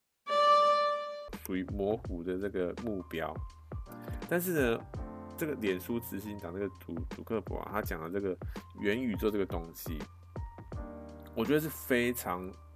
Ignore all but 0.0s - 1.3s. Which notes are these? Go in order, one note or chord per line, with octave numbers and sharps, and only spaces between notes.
D5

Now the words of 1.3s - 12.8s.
属于模糊的这个目标。但是呢，这个脸书执行长那个祖祖克伯啊，他讲的这个元宇宙这个东西，我觉得是非常